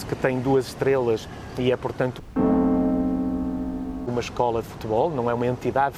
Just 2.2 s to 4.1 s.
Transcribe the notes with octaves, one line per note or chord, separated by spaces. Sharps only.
B1 B2 A3 C4